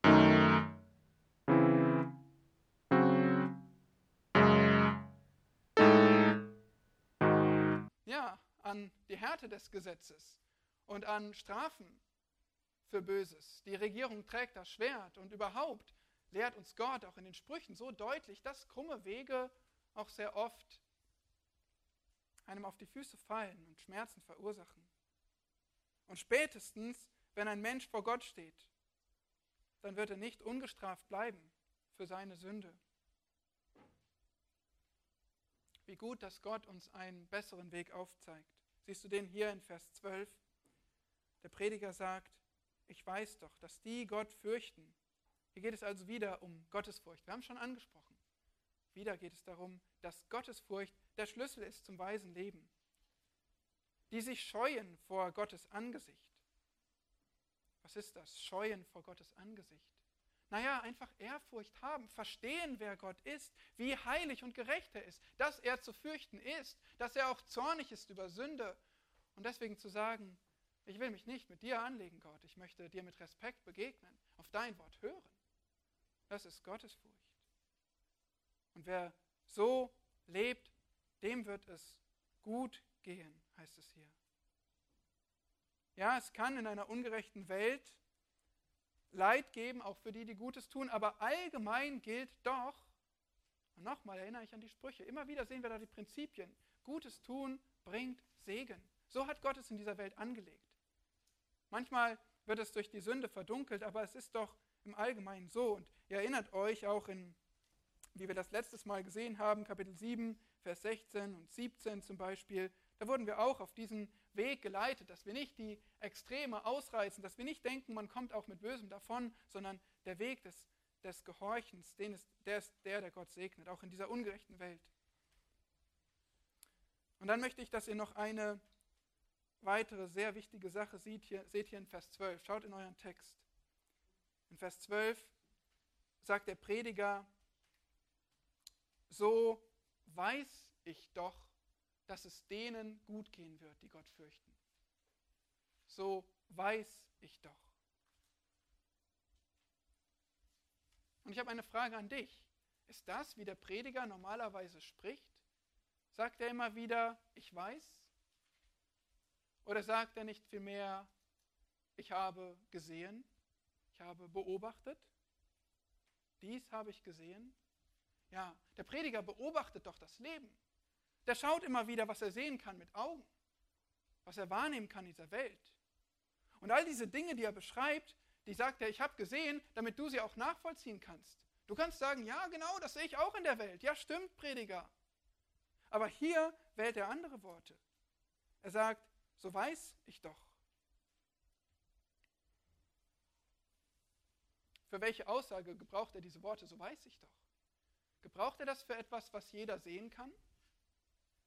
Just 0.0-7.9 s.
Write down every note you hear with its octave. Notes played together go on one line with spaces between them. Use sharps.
F#2 D#3 A3 D#4
C#3 E3 C4 E4
C#3 F#3 C4 F#4
F#2 C#3 G#3
A2 G#3 D#4 A4
G#2 D#3 G#3 D#4 F#4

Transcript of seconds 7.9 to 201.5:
ja, an die Härte des Gesetzes und an Strafen für Böses. Die Regierung trägt das Schwert und überhaupt lehrt uns Gott auch in den Sprüchen so deutlich, dass krumme Wege auch sehr oft einem auf die Füße fallen und Schmerzen verursachen. Und spätestens, wenn ein Mensch vor Gott steht, dann wird er nicht ungestraft bleiben für seine Sünde. Wie gut, dass Gott uns einen besseren Weg aufzeigt. Siehst du den hier in Vers 12? Der Prediger sagt, ich weiß doch, dass die Gott fürchten, hier geht es also wieder um Gottesfurcht. Wir haben es schon angesprochen. Wieder geht es darum, dass Gottesfurcht der Schlüssel ist zum weisen Leben. Die sich scheuen vor Gottes Angesicht. Was ist das? Scheuen vor Gottes Angesicht. Naja, einfach Ehrfurcht haben, verstehen, wer Gott ist, wie heilig und gerecht er ist, dass er zu fürchten ist, dass er auch zornig ist über Sünde. Und deswegen zu sagen, ich will mich nicht mit dir anlegen, Gott, ich möchte dir mit Respekt begegnen, auf dein Wort hören. Das ist Gottesfurcht. Und wer so lebt, dem wird es gut gehen, heißt es hier. Ja, es kann in einer ungerechten Welt Leid geben, auch für die, die Gutes tun, aber allgemein gilt doch, und nochmal erinnere ich an die Sprüche, immer wieder sehen wir da die Prinzipien. Gutes tun bringt Segen. So hat Gott es in dieser Welt angelegt. Manchmal wird es durch die Sünde verdunkelt, aber es ist doch im Allgemeinen so. Und ihr erinnert euch auch in, wie wir das letztes Mal gesehen haben, Kapitel 7, Vers 16 und 17 zum Beispiel, da wurden wir auch auf diesen Weg geleitet, dass wir nicht die Extreme ausreißen, dass wir nicht denken, man kommt auch mit Bösem davon, sondern der Weg des, des Gehorchens, den ist, der ist der, der Gott segnet, auch in dieser ungerechten Welt. Und dann möchte ich, dass ihr noch eine weitere sehr wichtige Sache seht hier, seht hier in Vers 12. Schaut in euren Text. In Vers 12 sagt der Prediger, so weiß ich doch, dass es denen gut gehen wird, die Gott fürchten. So weiß ich doch. Und ich habe eine Frage an dich. Ist das, wie der Prediger normalerweise spricht? Sagt er immer wieder, ich weiß? Oder sagt er nicht vielmehr, ich habe gesehen, ich habe beobachtet? Dies habe ich gesehen. Ja, der Prediger beobachtet doch das Leben. Der schaut immer wieder, was er sehen kann mit Augen, was er wahrnehmen kann in dieser Welt. Und all diese Dinge, die er beschreibt, die sagt er, ich habe gesehen, damit du sie auch nachvollziehen kannst. Du kannst sagen, ja, genau, das sehe ich auch in der Welt. Ja, stimmt, Prediger. Aber hier wählt er andere Worte. Er sagt, so weiß ich doch. Für welche Aussage gebraucht er diese Worte? So weiß ich doch. Gebraucht er das für etwas, was jeder sehen kann?